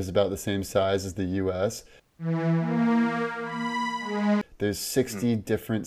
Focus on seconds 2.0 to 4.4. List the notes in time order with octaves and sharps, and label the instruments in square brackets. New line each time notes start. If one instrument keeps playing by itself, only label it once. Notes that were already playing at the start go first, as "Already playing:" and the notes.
[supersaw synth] E3
A#3
B5
G#3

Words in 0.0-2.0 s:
is about the same size as the U.S.,